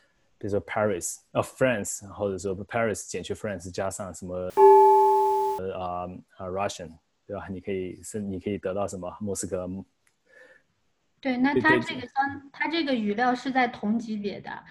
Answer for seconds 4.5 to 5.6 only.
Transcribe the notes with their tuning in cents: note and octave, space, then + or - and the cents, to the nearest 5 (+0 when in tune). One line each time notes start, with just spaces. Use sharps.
G4 +15 A5 -30